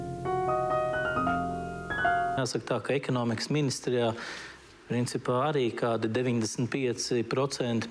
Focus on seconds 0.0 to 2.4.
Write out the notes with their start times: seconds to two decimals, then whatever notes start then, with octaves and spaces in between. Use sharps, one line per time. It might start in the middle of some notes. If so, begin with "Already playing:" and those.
Already playing: F1 F2 C#3 F4
0.25 F#4 F#5
0.48 D#5 D#6
0.70 D#5 D#6
0.93 F#6
1.05 F6
1.16 F1 F2 C3 D#6
1.27 F5 F6
1.90 G#6
1.98 F#6
2.05 F5 F6